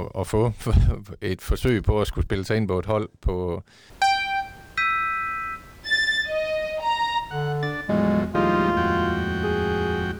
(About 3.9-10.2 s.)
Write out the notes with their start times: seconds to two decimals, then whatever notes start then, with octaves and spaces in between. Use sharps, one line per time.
4.02 G5
4.77 E6 G6 B6 D#7
5.86 A6
6.28 D#5
6.82 A#5
7.31 D3 F#5
7.63 D4 A6
7.89 E2 A2 F3 F#3 G#3
8.35 D#2 A2 F3 G3 G#3 D#4 F4
8.77 F2 F#4 G5
9.44 G#4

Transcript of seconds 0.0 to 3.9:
at, at få et forsøg på at skulle spille sig ind på et hold på,